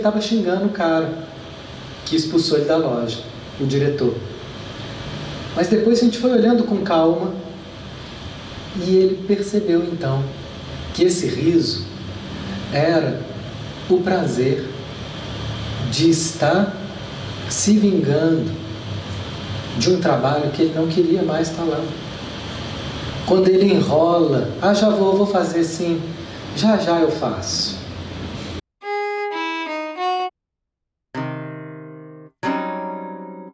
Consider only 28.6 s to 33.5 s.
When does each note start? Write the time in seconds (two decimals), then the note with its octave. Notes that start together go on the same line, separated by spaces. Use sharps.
28.83 G#4
29.32 E4
29.67 D#4
29.97 F#4
31.15 C3 D#3
32.43 F#3 G3 C4 C#4 D#4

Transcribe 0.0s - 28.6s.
estava xingando o cara que expulsou ele da loja, o diretor. Mas depois a gente foi olhando com calma e ele percebeu então que esse riso era o prazer de estar se vingando de um trabalho que ele não queria mais estar lá. Quando ele enrola, ah, já vou, vou fazer sim, já já eu faço.